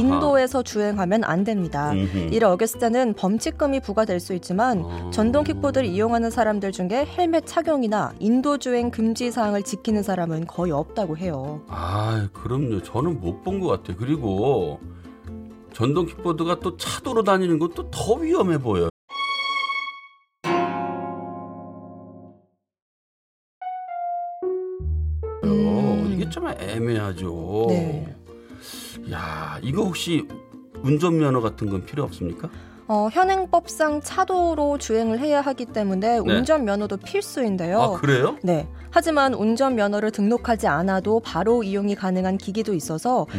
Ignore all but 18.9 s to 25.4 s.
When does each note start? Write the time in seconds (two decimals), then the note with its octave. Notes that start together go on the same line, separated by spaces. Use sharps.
19.13 C#6
20.44 F2 G#2 F#3 C#4 F4
23.61 F#5
23.88 F5
24.42 F#4
24.80 D#2
25.23 A4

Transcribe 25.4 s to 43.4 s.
음. 이게 좀 애매하죠. 네. 야, 이거 혹시 운전면허 같은 건 필요 없습니까? 어, 현행법상 차도로 주행을 해야 하기 때문에 운전 면허도 필수인데요. 네. 아, 그래요? 네. 하지만 운전 면허를 등록하지 않아도 바로 이용이 가능한 기기도 있어서.